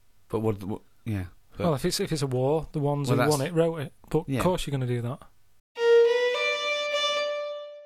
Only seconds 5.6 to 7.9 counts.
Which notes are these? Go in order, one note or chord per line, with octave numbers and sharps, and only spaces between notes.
A#4
B4
D5
D5